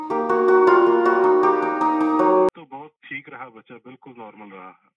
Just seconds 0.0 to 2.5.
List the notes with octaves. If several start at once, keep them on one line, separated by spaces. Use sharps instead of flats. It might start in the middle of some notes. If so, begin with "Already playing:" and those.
Already playing: D#4
A#3 G4
A#3 F#4
D#4 F#4
G3 F4
A#3
G3 F#4
D#4
D#4 G4
D#4
D#4
D#4
F#3